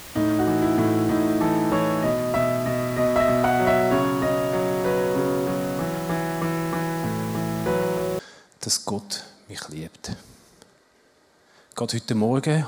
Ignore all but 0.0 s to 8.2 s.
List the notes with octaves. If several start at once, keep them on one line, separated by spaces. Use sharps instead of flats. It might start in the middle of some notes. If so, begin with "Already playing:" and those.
A2 D#4
F#4
E3
E4
A2
A2 D#4
E3 A4
E3 C#5
B2 D#5
B2 E5
B2 D#5
B2 D#5
E5
D#5
B2
F#5
F#3
E5
C#3 C#5
C#3 D#5
F#3
F#3 B4
C#3
F#3
E3
E3
E3
E3
A2
E3
F#3 B4
F#3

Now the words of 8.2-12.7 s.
dass Gott mich liebt. Gerade heute Morgen